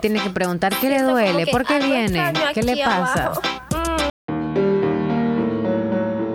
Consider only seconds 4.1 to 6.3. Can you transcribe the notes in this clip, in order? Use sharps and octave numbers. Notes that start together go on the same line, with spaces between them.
D#2
G3
D#2
A#3
A2
F#3
F#3
A2